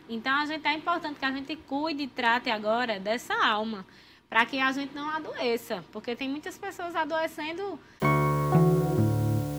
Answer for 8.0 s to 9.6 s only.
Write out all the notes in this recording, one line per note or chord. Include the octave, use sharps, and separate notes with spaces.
D2 C#6
E3 F#4
A2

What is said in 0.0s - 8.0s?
Então a gente é importante que a gente cuide e trate agora dessa alma, para que a gente não adoeça, porque tem muitas pessoas adoecendo,